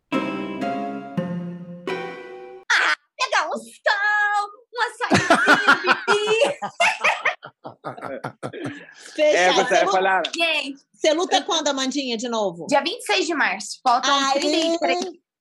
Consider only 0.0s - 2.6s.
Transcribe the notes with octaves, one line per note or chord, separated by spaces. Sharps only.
C#2 G3 C4 D#4 E4
G#3 C#4 F5
F3
F#4 B4 G5